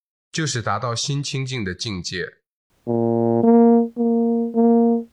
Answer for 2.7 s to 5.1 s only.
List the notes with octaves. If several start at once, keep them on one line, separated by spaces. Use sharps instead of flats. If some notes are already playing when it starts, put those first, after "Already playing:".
A#2
A#3
A#3
A#3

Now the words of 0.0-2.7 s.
就是达到心清净的境界。